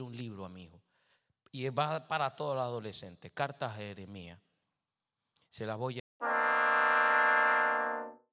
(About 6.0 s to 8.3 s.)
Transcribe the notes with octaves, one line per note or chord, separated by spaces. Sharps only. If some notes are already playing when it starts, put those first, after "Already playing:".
B2 A#3 C4 D4